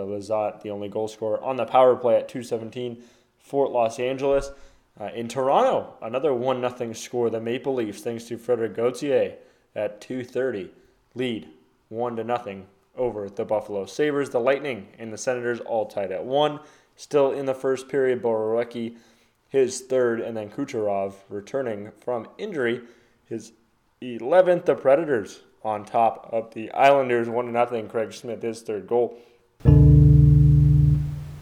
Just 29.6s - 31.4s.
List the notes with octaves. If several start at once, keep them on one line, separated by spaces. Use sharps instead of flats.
C2 F2 B2 D3